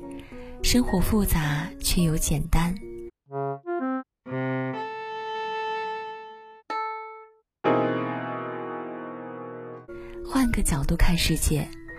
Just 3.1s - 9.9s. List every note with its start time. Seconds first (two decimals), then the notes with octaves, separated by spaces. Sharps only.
3.29 C#3
3.66 F4
3.80 C4
4.27 C3
4.77 A4
6.70 A4
7.64 B2 E3 A#3 C4 D#4 G#4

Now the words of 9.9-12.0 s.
换个角度看世界，